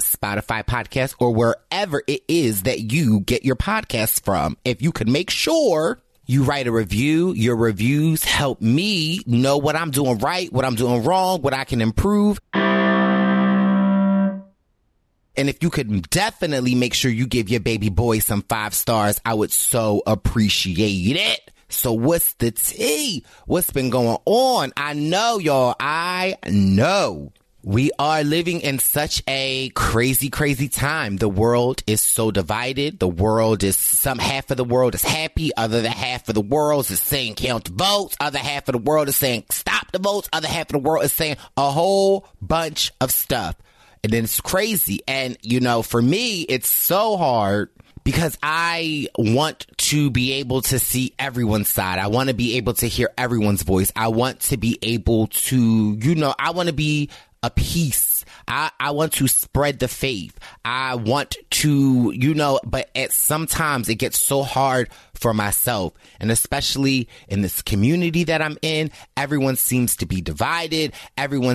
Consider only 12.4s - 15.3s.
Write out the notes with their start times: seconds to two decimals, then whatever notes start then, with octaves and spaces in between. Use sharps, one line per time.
12.55 G3 E4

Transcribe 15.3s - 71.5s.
And if you could definitely make sure you give your baby boy some five stars, I would so appreciate it. So what's the tea? What's been going on? I know y'all. I know. We are living in such a crazy, crazy time. The world is so divided. The world is some half of the world is happy. Other the half of the world is saying count votes. Other half of the world is saying stop the votes. Other half of the world is saying a whole bunch of stuff. And then it's crazy. And you know, for me, it's so hard because I want to be able to see everyone's side. I want to be able to hear everyone's voice. I want to be able to, you know, I want to be a piece. I, I want to spread the faith. I want to, you know, but at sometimes it gets so hard for myself. And especially in this community that I'm in, everyone seems to be divided. Everyone